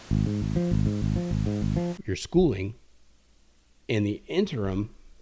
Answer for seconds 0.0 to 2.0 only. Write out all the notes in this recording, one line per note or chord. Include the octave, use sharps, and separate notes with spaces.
G#1
G#2
G#1
F3
G#1
G#2
G#1
F3
G#1
G#2
G#1
F3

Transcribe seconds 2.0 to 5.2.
your schooling, in the interim,